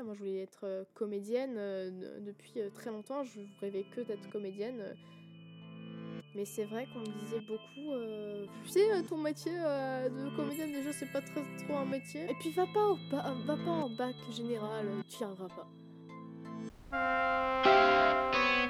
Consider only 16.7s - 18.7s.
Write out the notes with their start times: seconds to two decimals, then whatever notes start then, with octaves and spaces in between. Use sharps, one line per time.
16.93 C4 F5
17.65 D4 G4 E5 F5
18.34 B3 C#5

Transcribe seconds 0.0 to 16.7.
Moi je voulais être euh, comédienne euh, de- depuis euh, très longtemps. Je rêvais que d'être comédienne. euh. Mais c'est vrai qu'on me disait beaucoup, euh, tu sais, euh, ton métier euh, de comédienne déjà c'est pas très trop un métier. Et puis va pas au va pas en bac général, euh, tu y arriveras pas.